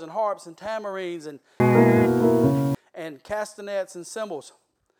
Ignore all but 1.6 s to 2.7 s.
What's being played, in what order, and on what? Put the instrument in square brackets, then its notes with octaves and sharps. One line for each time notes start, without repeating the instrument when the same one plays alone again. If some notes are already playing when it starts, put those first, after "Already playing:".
Already playing: [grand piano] B2 [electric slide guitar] G#3
[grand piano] A#3 E4 A#4
B2
A#3 E4 A#4
C#3